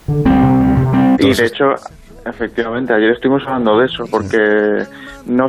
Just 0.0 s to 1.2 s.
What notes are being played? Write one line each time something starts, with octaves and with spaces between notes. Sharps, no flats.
D3
D2 G3 C4
C3
D2
C3
G3 C4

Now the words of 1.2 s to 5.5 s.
Y, de hecho, efectivamente, ayer estuvimos hablando de eso, porque no